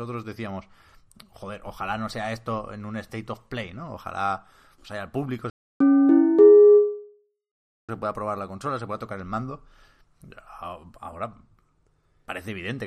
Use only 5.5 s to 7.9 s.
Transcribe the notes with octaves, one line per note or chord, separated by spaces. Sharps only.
C#4
E4
G#4